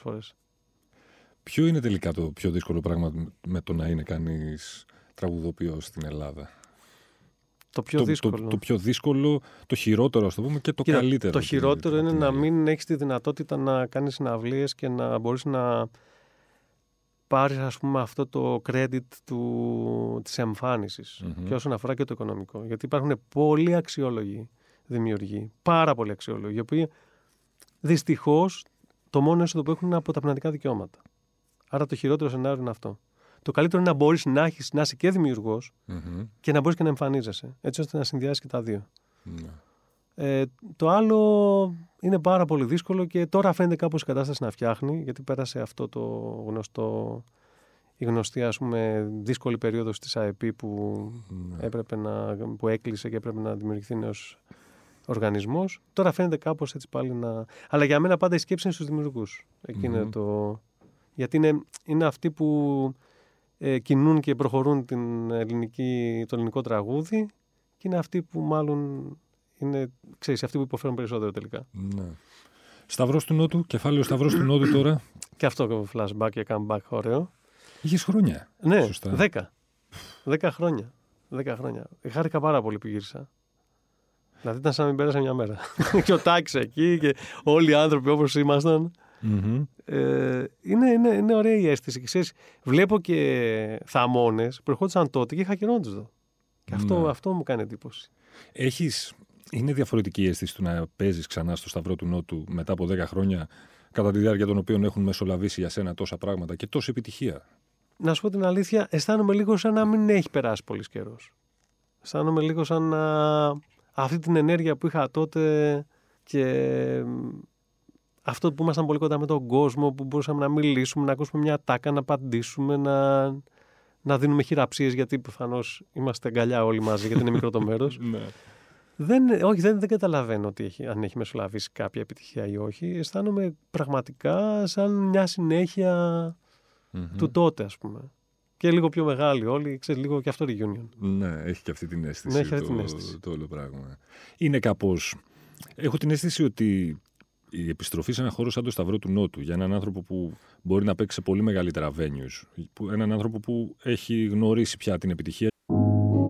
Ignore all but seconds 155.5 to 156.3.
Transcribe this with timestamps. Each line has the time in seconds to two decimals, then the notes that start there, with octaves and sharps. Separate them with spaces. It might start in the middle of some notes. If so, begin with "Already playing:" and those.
155.69 G#1 G#2 E3 B3
156.11 D#3 F#3 C#4 E4 G#4